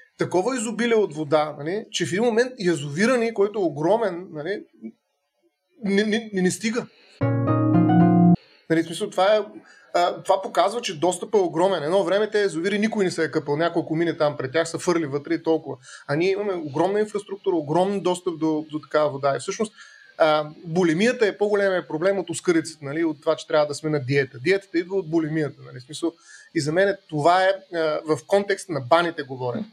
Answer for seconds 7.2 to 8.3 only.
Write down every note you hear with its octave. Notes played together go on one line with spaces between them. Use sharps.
A#2 C#4 C#5
A#2 D#4 D#5
F3 F4 F5
F#5
F3 F4 F5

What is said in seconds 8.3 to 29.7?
Нали, смисъл, това, е, а, това показва, че достъпът е огромен. Едно време те язовири никой не се е къпал, няколко мине там пред тях са фърли вътре и толкова. А ние имаме огромна инфраструктура, огромен достъп до, до такава вода. И всъщност а, булимията е по-големия проблем от ускърицата, нали, от това, че трябва да сме на диета. Диетата идва от булимията. Нали, смисъл, и за мен това е а, в контекст на баните говоря.